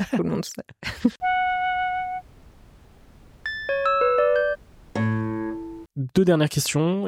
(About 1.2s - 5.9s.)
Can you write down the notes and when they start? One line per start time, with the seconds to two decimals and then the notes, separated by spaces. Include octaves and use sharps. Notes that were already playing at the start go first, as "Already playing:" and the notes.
1.22 F#5
3.46 A6
3.69 C#5
3.86 E6
4.01 B4
4.18 D5
4.36 G6
4.95 A2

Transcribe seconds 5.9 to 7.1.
deux dernières questions.